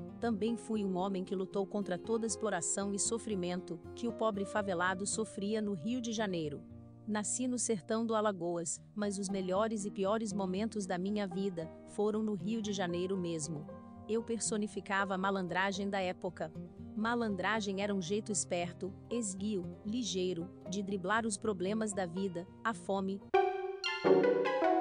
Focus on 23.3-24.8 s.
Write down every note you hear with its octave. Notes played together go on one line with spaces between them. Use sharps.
F#4 G4 G5
A5 C6 F6
E3 G3 C#4 D4 F#4 A#4
B4
C5 G#5 B5
E4 F#4